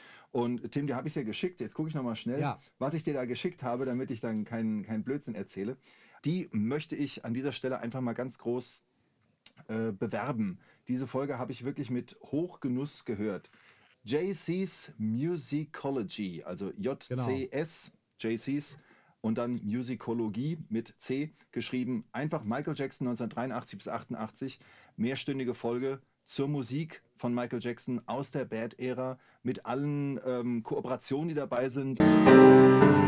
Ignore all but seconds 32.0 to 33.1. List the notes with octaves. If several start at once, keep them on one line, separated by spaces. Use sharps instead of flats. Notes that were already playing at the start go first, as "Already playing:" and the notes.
Already playing: F#2 D#3 A3 D#4
C3 G3 C4 G4
G2 D3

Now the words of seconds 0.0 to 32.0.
Und Tim, die habe ich ja geschickt. Jetzt gucke ich nochmal schnell, ja. was ich dir da geschickt habe, damit ich dann keinen kein Blödsinn erzähle. Die möchte ich an dieser Stelle einfach mal ganz groß äh, bewerben. Diese Folge habe ich wirklich mit Hochgenuss gehört. JC's Musicology, also JCS, genau. JC's und dann Musicologie mit C geschrieben. Einfach Michael Jackson 1983 bis 88, mehrstündige Folge zur Musik von Michael Jackson aus der Bad-Ära mit allen ähm, Kooperationen, die dabei sind.